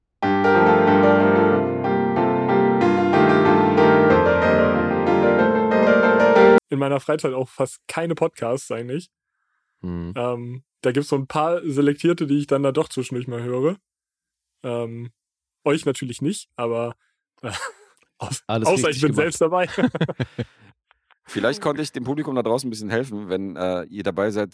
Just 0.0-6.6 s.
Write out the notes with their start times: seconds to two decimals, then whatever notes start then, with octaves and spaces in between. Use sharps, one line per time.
0.22 G2 G4
0.44 G4 A#4
0.55 F3
0.60 A3
0.66 F4 A4
0.87 G2 G4 A#4
1.03 A#4 D5
1.19 F3 A3 G4 A#4
1.35 F4 A4
1.52 C3 F4
1.84 G3 A#3 G4
2.16 C3 F4 A4
2.48 G3 A#3 G4
2.81 G2 F4
2.97 F4
3.13 D#3 A3 G4
3.29 G4
3.45 G2 F4 A4
3.77 D#3 A3 G4 A#4
4.10 F2 A4 C5
4.25 A#4 D5
4.42 D3 G3 A#3 C5 D#5
4.58 A#4 D5
4.74 F2 F4
4.91 G4
5.06 D3 G3 A#3 F4 A4
5.23 A#4 D5
5.38 A2 A4 C5
5.55 A4 C5
5.71 G3 A#3 C5 D#5
5.83 C5
5.87 A#4 D5
6.03 A2 A4 C5
6.20 A#4 D5
6.35 G3 A#3 G4 A#4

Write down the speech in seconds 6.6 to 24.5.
in meiner Freizeit auch fast keine Podcasts eigentlich. Mhm. Ähm, da gibt's so ein paar selektierte, die ich dann da doch zwischendurch mal höre. Ähm, euch natürlich nicht, aber äh, Alles außer ich bin gemacht. selbst dabei. Vielleicht konnte ich dem Publikum da draußen ein bisschen helfen, wenn äh, ihr dabei seid,